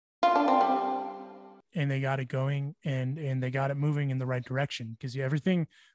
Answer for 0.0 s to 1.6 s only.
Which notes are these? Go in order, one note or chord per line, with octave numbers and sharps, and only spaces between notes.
F4
D4
C4
G3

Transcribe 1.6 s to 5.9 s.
And they got it going and and they got it moving in the right direction because everything,